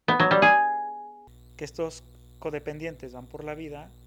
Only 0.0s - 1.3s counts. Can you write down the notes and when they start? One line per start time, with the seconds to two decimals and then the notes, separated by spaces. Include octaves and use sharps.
0.08 B3
0.20 F#3
0.31 G3
0.42 G#4